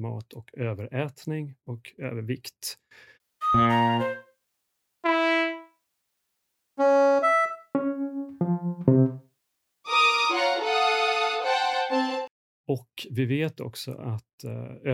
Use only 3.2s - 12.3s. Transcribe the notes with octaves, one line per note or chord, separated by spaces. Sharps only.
D#6
A#2
A#5
C5
E4
C#4
E5
C#4
F3
C3
A#4 D6 D#6
F4 C#5 F#5 A#5
A4 F5 F#5 D#6
C5 F#5 G5 A5
C4 A5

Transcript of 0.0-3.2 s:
mat och överätning och övervikt.